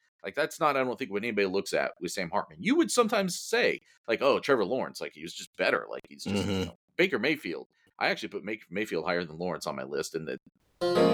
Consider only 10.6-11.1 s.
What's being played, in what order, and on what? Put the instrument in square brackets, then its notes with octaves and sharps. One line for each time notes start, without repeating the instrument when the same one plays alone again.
[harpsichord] F3 F4
[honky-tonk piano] F3 A#3 C#4 [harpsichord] G#3 G#4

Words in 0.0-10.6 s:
Like that's not, I don't think what anybody looks at with Sam Hartman. You would sometimes say like, oh, Trevor Lawrence, like he was just better. Like he's just you Mhm. know, Baker Mayfield. I actually put May- Mayfield higher than Lawrence on my list, and that